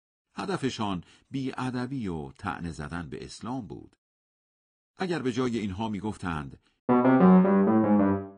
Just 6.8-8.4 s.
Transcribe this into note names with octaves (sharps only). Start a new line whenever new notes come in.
B2
C3
F#2
G2
A2
G#2
G2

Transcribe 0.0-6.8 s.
هدفشان بیادبی و تعنه زدن به اسلام بود. اگر به جای اینها می گفتند